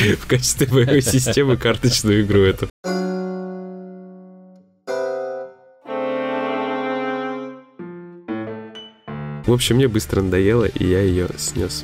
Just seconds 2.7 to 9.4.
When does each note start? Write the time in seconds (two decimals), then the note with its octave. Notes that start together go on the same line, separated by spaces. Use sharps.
2.84 F#3 D4 F4
4.88 C3 B3
5.87 C#3 A3 C4 D4
7.79 F3
8.28 A2
8.47 A3
8.75 F#7
9.08 D2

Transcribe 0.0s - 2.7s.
в качестве боевой системы карточную игру эту.